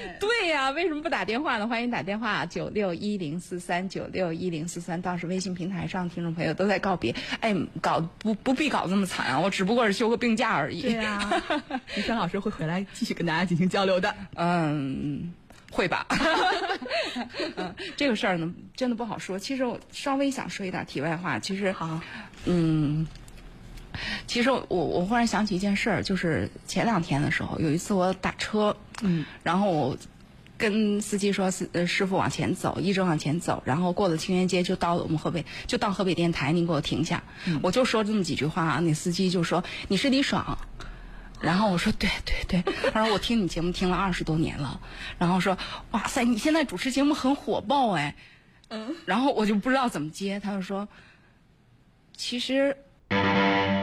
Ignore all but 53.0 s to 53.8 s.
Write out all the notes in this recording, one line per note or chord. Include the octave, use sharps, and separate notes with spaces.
G2
G2
G2